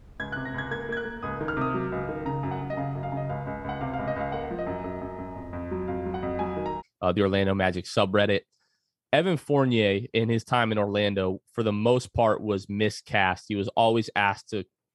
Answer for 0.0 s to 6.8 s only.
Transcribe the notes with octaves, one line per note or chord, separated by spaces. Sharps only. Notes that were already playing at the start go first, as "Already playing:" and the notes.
C#2 G#6
C3 F#6
A#6
C#2 G#6
A#3 G#6
A#3 G#6
F#6
A#3
C#2 D#6
D#3
F6
C3 D#6
F#3
C#2
D#3
C#3 A#5
F#2
F#5
F#2
D#5
C#3 F5
F#2
F5
C#3
D#5
C#2 F5
C#2
C#2 F#5
C3 F5
C#2 F5
D#5
C#2 F5
A#3 F#5
F3
D#5
F#2
F#2
F#2
F#2
F2
F2
F#3
F2 F5
F#3
F#5
F2
F#3 G#5
D#3
A#5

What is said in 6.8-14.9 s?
uh, the Orlando Magic subreddit. Evan Fournier in his time in Orlando, for the most part, was miscast. He was always asked to